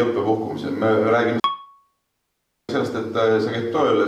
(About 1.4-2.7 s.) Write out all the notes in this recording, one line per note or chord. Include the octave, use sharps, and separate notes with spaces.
C#6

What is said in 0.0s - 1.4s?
õppepuhkumisest, me räägime